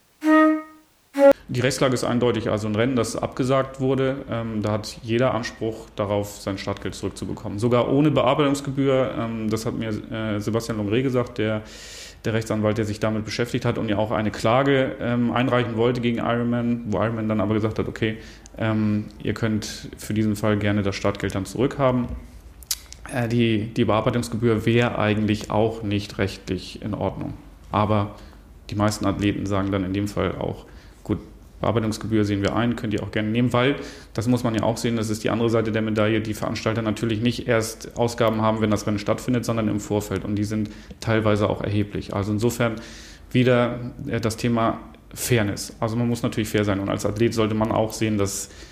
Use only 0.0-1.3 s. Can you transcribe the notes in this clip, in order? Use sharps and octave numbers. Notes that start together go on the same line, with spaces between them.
D#4
C#4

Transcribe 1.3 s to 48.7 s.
Die Rechtslage ist eindeutig. Also ein Rennen, das abgesagt wurde, ähm, da hat jeder Anspruch darauf, sein Startgeld zurückzubekommen. Sogar ohne Bearbeitungsgebühr. Ähm, das hat mir äh, Sebastian Longre gesagt, der der Rechtsanwalt, der sich damit beschäftigt hat und ja auch eine Klage ähm, einreichen wollte gegen Ironman, wo Ironman dann aber gesagt hat, okay, ähm, ihr könnt für diesen Fall gerne das Startgeld dann zurückhaben. Äh, die, die Bearbeitungsgebühr wäre eigentlich auch nicht rechtlich in Ordnung. Aber die meisten Athleten sagen dann in dem Fall auch, Bearbeitungsgebühr sehen wir ein, könnt ihr auch gerne nehmen, weil, das muss man ja auch sehen, das ist die andere Seite der Medaille, die Veranstalter natürlich nicht erst Ausgaben haben, wenn das Rennen stattfindet, sondern im Vorfeld und die sind teilweise auch erheblich. Also insofern wieder äh, das Thema Fairness. Also man muss natürlich fair sein und als Athlet sollte man auch sehen, dass